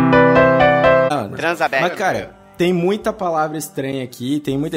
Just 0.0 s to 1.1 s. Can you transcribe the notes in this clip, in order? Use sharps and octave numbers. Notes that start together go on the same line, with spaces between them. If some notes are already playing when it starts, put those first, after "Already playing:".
Already playing: C3 E3
B4 D5
C5 E5
D5 F#5
C5 E5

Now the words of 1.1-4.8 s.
não. Transabeck. Mas, cara, tem muita palavra estranha aqui, tem muita.